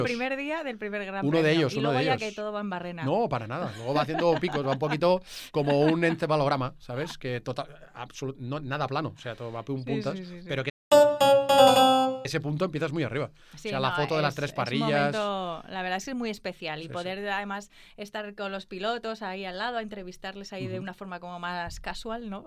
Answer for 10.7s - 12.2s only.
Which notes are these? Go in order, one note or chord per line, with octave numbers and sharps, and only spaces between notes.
D4
C#4
C#4
C4
B3
C4